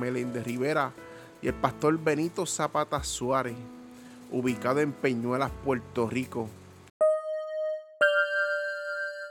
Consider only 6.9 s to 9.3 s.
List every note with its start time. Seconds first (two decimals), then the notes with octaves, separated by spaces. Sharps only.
7.01 D#5
8.01 D5 F6 G6